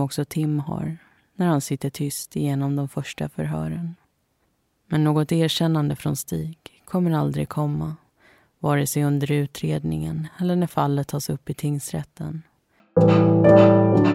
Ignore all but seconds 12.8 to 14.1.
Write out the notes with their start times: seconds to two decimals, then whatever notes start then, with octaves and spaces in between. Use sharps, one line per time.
12.96 A2 E3 G3
13.44 A2 G3 D5
13.92 D3 F#3